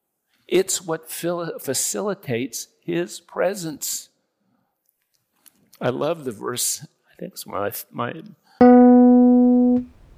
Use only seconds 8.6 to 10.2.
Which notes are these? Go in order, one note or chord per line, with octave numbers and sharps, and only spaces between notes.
B3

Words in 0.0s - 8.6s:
It's what facilitates his presence. I love the verse I think it's my, my,